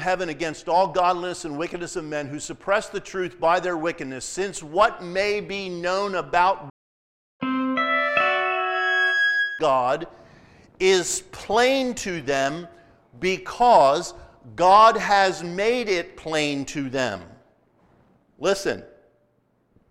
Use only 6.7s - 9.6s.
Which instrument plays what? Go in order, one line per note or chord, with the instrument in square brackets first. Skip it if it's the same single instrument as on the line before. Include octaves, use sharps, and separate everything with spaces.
[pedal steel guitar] C4 [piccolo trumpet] C5
[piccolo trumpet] D5 [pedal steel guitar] E5
[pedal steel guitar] F#4 E5
[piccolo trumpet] G#6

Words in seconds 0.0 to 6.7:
heaven against all godliness and wickedness of men who suppress the truth by their wickedness, since what may be known about